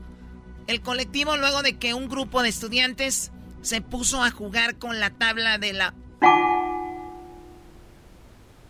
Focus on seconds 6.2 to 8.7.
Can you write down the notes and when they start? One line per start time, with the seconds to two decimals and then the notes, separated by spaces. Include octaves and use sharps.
6.22 D#4 F4 F#5 G#5 A5 D6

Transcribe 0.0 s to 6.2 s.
El colectivo, luego de que un grupo de estudiantes se puso a jugar con la tabla de la